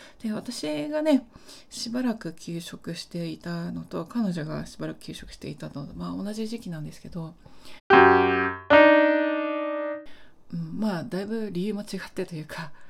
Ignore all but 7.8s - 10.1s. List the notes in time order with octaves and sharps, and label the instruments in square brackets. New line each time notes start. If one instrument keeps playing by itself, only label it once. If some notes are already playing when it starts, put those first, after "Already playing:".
[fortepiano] F#2 G4
D4 D#4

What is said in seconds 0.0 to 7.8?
で私がねしばらく休職していたのと彼女がしばらく休職していたのとまあ同じ時期なんですけど、